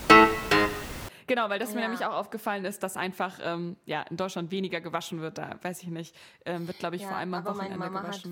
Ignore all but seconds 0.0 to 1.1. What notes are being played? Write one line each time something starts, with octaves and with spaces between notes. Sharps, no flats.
A2 A3
G#2 G#3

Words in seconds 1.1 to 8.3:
Genau, weil das ja. mir nämlich auch aufgefallen ist, dass einfach ähm, ja, in Deutschland weniger gewaschen wird. Da weiß ich nicht. Ähm, wird, glaube ich, ja, vor allem am aber Wochenende meine Mama gewaschen.